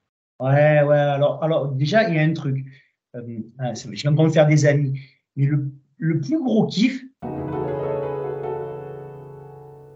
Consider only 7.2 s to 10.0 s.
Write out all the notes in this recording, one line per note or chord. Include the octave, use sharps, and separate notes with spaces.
F#1 E2 B2 G#3 B3 D#4 F#4
E4 G#4
B4
F#4 A4
C#5
G#4 B4
D#5
A4 C#5
G#4 B4
F#4 A4
F#4 A4